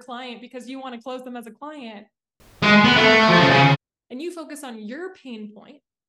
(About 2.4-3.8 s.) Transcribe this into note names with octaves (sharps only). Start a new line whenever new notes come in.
G#3
B3
A3
F3
C#3
C#3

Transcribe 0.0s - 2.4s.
client because you want to close them as a client,